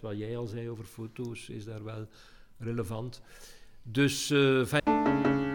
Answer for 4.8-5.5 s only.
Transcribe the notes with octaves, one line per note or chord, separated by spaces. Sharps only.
A3 D4
C#3
C#3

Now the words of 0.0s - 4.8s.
wat jij al zei over foto's is daar wel relevant. Dus eh, van